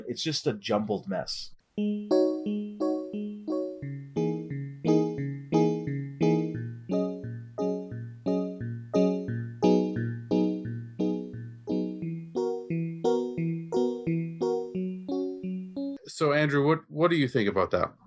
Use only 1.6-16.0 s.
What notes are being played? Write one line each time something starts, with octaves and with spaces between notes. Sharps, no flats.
G#3
D#4 F#4 C#5
G#3
D#4 F#4 C#5
G#3
D#4 F#4 C#5
C#3
E3 A#3 D#4 G#4
C#3
E3 A#3 D#4 G#4
C#3
E3 A#3 D#4 G#4
C#3
E3 A#3 D#4 G#4
A#2
F#3 C#4 G#4 D#5
A#2
F#3 C#4 G#4 D#5
A#2
F#3 C#4 G#4 D#5
A#2
F#3 C#4 G#4 D#5
A#2
F#3 B3 D#4 G#4
A#2
F#3 B3 D#4 G#4
A#2
F#3 B3 D#4 G#4
A#2
F#3 B3 D#4 G#4
E3
B3 F#4 A#4
E3
B3 F#4 A#4
E3
B3 F#4 A#4
E3
B3 F#4 A#4
F#3
C#4 F#4
F#3
C#4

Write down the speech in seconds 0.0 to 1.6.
it's just a jumbled mess.